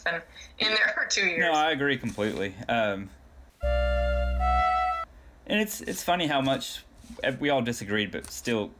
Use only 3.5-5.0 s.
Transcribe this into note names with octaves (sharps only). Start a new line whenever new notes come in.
B1 D5 F5
E5 F#5